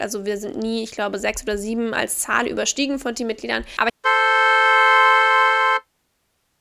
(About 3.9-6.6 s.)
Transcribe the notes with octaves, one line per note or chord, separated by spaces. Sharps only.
A4 C5 C6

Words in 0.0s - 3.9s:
Also wir sind nie, ich glaube, sechs oder sieben als Zahl überstiegen von Teammitgliedern, aber